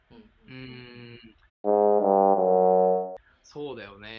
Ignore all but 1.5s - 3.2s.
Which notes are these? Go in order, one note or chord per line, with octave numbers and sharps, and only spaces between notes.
G#2
G2
F#2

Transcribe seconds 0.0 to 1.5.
うんうーん、